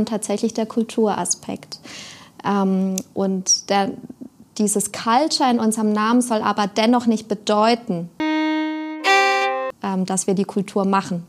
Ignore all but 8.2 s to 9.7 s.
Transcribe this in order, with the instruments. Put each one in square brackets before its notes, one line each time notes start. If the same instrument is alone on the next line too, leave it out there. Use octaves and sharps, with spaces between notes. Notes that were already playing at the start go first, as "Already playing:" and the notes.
Already playing: [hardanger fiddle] D#4
[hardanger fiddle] C4 [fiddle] G4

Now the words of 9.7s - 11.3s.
ähm, dass wir die Kultur machen